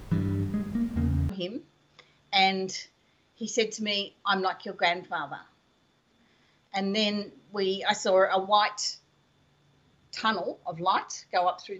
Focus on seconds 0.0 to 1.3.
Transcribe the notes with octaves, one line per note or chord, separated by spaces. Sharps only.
G2 E3
G#3
A#3
E2 C#3 A#3